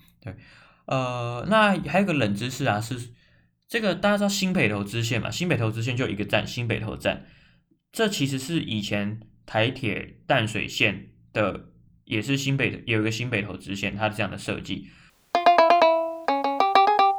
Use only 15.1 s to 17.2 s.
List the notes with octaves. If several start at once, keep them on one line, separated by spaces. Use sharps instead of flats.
F4
F4
E4
F4
E4
C#4
C#4
G4
G4
G#4
G4